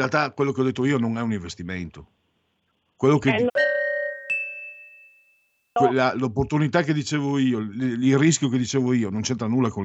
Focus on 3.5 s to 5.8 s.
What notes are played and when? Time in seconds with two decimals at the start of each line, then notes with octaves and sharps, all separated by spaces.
3.55 C#5 D5 G6 A#6
4.30 E7